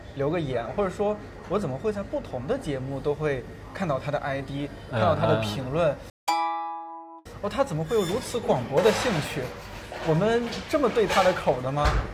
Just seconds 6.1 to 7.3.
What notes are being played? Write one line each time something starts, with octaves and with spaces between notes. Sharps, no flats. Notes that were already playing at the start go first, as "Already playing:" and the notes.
E4 G#5 B5 D6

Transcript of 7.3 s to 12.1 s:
哦，他怎么会有如此广博的兴趣？我们这么对他的口的吗？